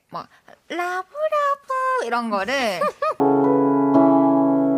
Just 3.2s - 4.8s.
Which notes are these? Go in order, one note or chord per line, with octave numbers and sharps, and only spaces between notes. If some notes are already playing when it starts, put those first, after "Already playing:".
Already playing: C#3 E3 C#4 F#4 A4 F#5
B4
E3 C#4 E4